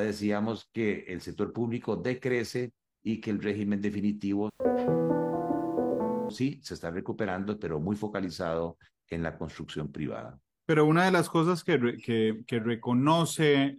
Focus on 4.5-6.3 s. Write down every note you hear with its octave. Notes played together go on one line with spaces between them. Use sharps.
C4
B3
E3
D4
F4
D4
E4
B3
B3
A3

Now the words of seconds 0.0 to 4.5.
decíamos que el sector público decrece y que el régimen definitivo